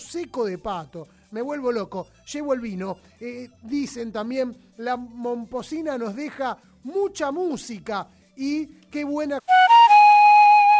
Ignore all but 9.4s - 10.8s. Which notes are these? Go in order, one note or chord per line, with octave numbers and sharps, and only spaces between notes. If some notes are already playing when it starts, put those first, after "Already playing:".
F#5
A#5
G#5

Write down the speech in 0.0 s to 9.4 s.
seco de pato. Me vuelvo loco. Llevo el vino. Eh, dicen también, la momposina nos deja mucha música. Y qué buena